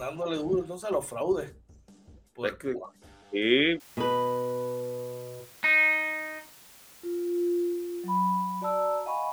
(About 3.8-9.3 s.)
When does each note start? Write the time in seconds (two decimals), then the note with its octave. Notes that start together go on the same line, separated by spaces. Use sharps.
3.97 B2 B4
5.64 D#4
7.03 F4
8.04 F#3 B5
8.61 F#4 D5 A5 A#5 E6
9.06 D#5 F5 F#5 G#5 B5 C#6